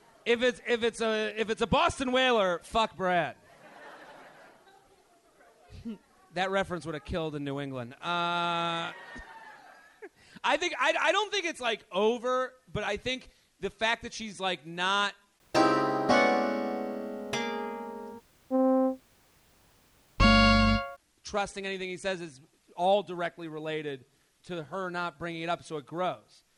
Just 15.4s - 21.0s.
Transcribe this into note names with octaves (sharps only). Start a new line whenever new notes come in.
C#2 C4 D#4 E4 G4 G5
G#3 A3 B3 C#4 D5 F#5
A#3 G#4 D6
C4
G1 A3 C#5 F5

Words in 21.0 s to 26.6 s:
trusting anything he says is all directly related to her not bringing it up, so it grows.